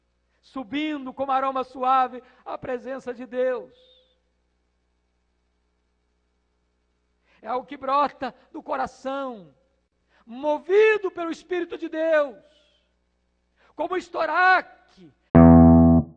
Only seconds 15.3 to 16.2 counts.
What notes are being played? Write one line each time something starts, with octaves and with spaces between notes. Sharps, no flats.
E2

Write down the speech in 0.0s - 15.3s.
subindo como aroma suave à presença de Deus. É algo que brota do coração, movido pelo Espírito de Deus, como estoraque